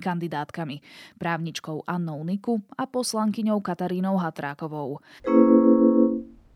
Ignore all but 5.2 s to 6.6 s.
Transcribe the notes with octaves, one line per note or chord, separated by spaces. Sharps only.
A#3 C#4 E4 G#4 B4 C5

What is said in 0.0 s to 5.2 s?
kandidátkami. Právničkou Annou Niku a poslankyňou Katarínou Hatrákovou.